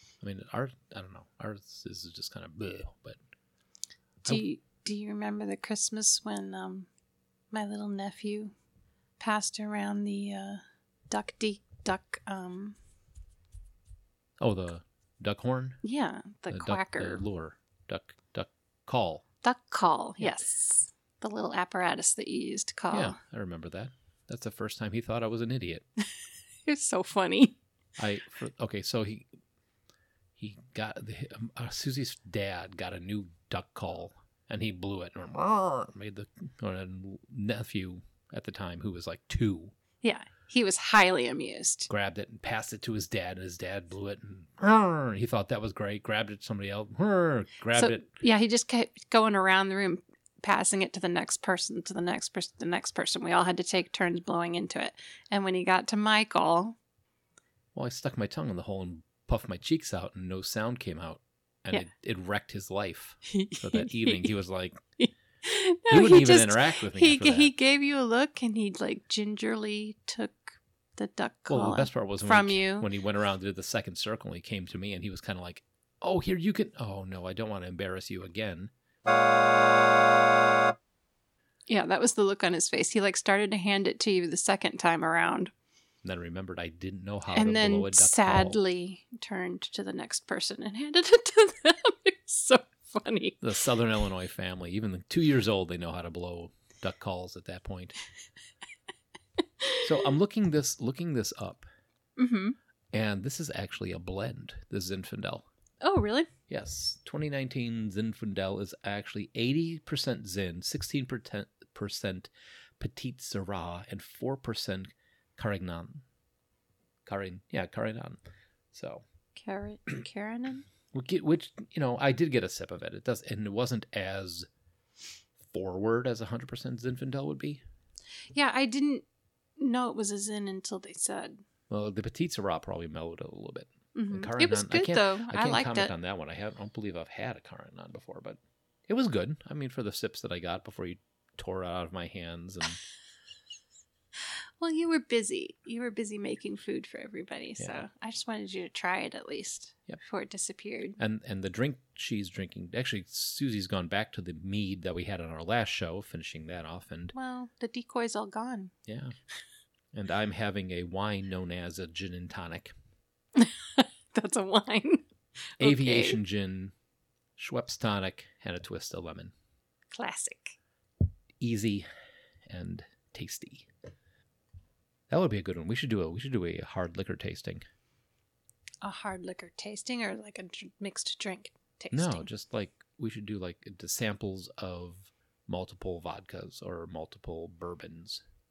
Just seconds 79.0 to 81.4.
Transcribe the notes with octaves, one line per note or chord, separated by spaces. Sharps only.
A#2 G#3 C#5 F5 F#5 D#6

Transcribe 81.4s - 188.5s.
yeah, that was the look on his face. He like started to hand it to you the second time around, And then remembered I didn't know how to and blow then a duck call. sadly turned to the next person and handed it to them. So funny. The Southern Illinois family, even two years old, they know how to blow duck calls at that point. so I'm looking this looking this up, hmm and this is actually a blend. This Zinfandel. Oh, really? Yes, 2019 Zinfandel is actually 80% Zin, 16% Petite Syrah, and 4% Carignan. Carin, yeah, Carignan. So, Carrot, Karanen? Which you know, I did get a sip of it. It does, and it wasn't as forward as 100% Zinfandel would be. Yeah, I didn't know it was a Zin until they said. Well, the Petite Syrah probably mellowed it a little bit. Mhm. It was I good can't, though. I I, can't liked comment it. on that one. I, have, I don't believe I've had a Caranan before, but it was good. I mean, for the sips that I got before you tore it out of my hands, and Well, you were busy. You were busy making food for everybody, so I just wanted you to try it at least Yep. before it disappeared. and and the drink she's drinking. Actually, Susie's gone back to the mead that we had on our last show, finishing that off, and Well, the decoy's all gone. yeah. And I'm having a wine known as a gin and tonic, That's a wine. Okay. aviation gin, Schweppes tonic, and a twist of lemon. Classic. Easy and tasty. That would be a good one. We should do a we should do a hard liquor tasting. A hard liquor tasting or like a mixed drink tasting? No, just like we should do like the samples of multiple vodkas or multiple bourbons.